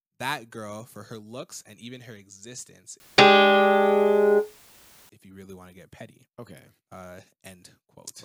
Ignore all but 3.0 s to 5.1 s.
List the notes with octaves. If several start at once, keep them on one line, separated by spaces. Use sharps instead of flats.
G#3 D4 G4